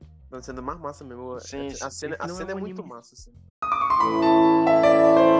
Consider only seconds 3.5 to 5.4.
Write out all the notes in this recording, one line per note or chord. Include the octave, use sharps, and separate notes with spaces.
D#6
D6
C#6
C6
A2 E3 A3 C#4 E4 B5
A5
E5
D5
C5